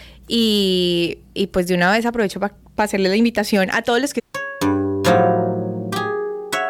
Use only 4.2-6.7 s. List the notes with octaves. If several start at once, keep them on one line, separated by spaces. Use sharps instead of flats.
C#5
G2
A2 F3 F#3 A#3 D#4
G4 G#4
C#5 E5 F#5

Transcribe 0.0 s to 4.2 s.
y, y pues de una vez aprovecho para hacerle la invitación a todos los que